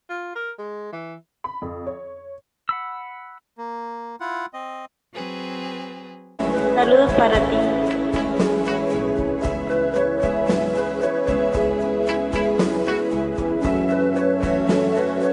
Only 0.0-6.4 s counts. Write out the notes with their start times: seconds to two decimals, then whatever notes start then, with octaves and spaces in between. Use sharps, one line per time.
0.09 F4
0.35 A#4
0.58 G#3
0.92 E3
1.44 B5
1.62 F2
1.87 C#5
2.69 F#5 B5 E6
3.58 A#3
4.20 E4 F4 F#5
4.53 C4 D#5
5.14 F#3 C4 G#4 B4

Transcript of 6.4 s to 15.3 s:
Saludos para ti.